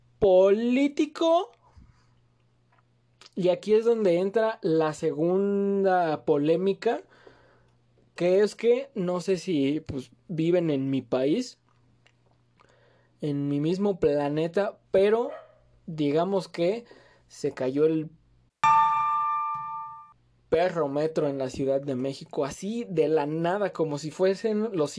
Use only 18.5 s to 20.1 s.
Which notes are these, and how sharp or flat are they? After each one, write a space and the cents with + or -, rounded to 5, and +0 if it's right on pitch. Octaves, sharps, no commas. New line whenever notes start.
A5 +25 D6 +20